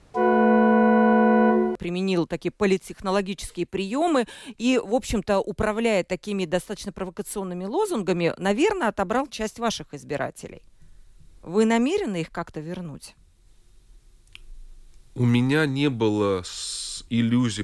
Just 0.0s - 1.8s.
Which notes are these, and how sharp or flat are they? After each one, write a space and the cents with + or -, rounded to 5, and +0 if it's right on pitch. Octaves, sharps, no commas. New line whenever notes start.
A3 +0 F#4 -30 B4 +0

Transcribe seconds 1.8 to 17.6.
применил такие политтехнологические приемы и, в общем-то, управляя такими достаточно провокационными лозунгами, наверное, отобрал часть ваших избирателей. Вы намерены их как-то вернуть? У меня не было иллюзий